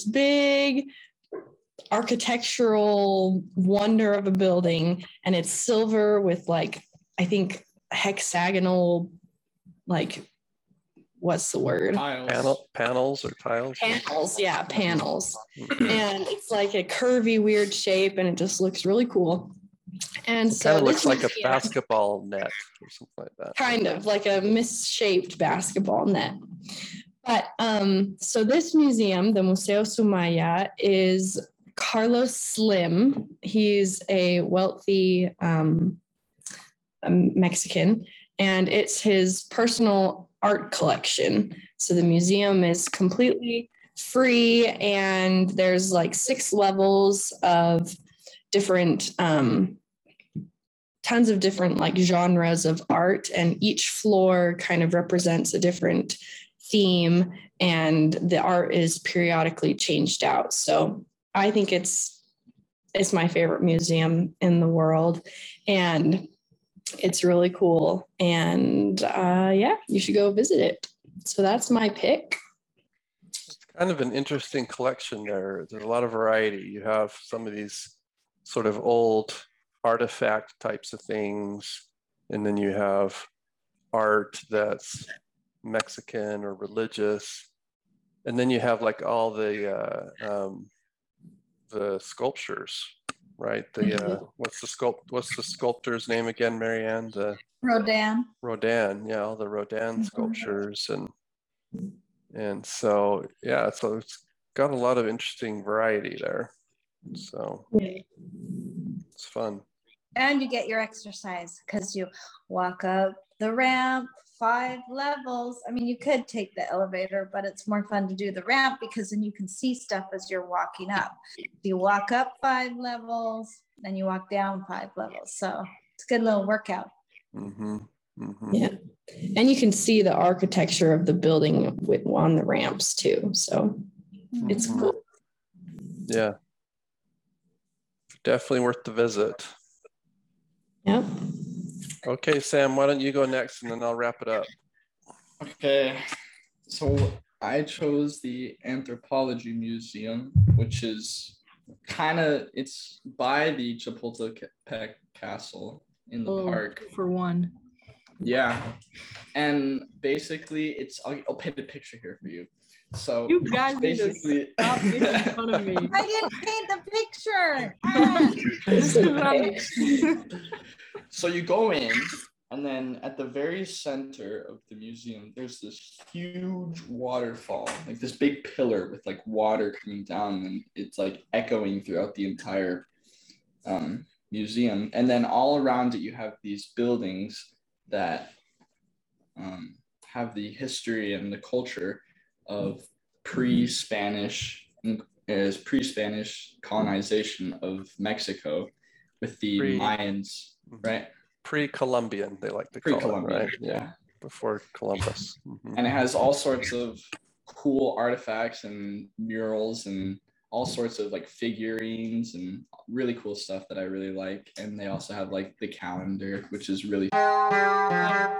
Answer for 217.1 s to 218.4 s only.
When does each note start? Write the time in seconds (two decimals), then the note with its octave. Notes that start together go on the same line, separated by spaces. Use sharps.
217.12 G#3 G5
217.51 G3
217.90 F3
218.02 G#3
218.09 G3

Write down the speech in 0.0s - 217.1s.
big architectural wonder of a building, and it's silver with like, I think, hexagonal, like, what's the word? Tiles. Panel, panels or tiles? Panels, yeah, panels. Mhm. And it's like a curvy, weird shape, and it just looks really cool. And It so kind of looks like a museum- basketball net or something like that. kind of like a misshaped basketball net. But um, so this museum, the Museo Soumaya, is Carlos Slim. He's a wealthy um, um, Mexican, and it's his personal art collection. So the museum is completely free, and there's like six levels of different um, tons of different like genres of art and each floor kind of represents a different theme and the art is periodically changed out so i think it's it's my favorite museum in the world and it's really cool and uh, yeah you should go visit it so that's my pick It's kind of an interesting collection there. There's a lot of variety. You have some of these sort of old artifact types of things, and then you have art that's Mexican or religious, and then you have like all the uh, um, the sculptures, right? The uh, what's the sculpt? What's the sculptor's name again, Marianne? The Rodan. Rodin, yeah, all the Rodin Mhm. sculptures and and so yeah, so it's got a lot of interesting variety there. So it's fun. And you get your exercise because you walk up the ramp five levels. I mean, you could take the elevator, but it's more fun to do the ramp because then you can see stuff as you're walking up. You walk up five levels, then you walk down five levels. So it's a good little workout. hmm hmm Yeah. and you can see the architecture of the building with on the ramps too so it's Mhm. cool Yeah. Definitely worth the visit. Yep Okay, Sam, why don't you go next and then I'll wrap it up. Okay, so I chose the Anthropology Museum, which is kind of it's by the Chapultepec Castle in the Oh, park. for one. Yeah, and basically, it's I'll, I'll paint a picture here for you. So You guys need to basically, stop making fun of me. I didn't paint the picture. Ah. This is not- so you go in, and then at the very center of the museum, there's this huge waterfall, like this big pillar with like water coming down, and it's like echoing throughout the entire um, museum. And then all around it, you have these buildings that um, have the history and the culture of pre-Spanish is pre-Spanish colonization of Mexico with the Pre- Mayans, right? Pre-Columbian, they like to call it, right? yeah. Before Columbus. Mhm. And it has all sorts of cool artifacts and murals and all sorts of like figurines and really cool stuff that I really like. And they also have like the calendar, which is really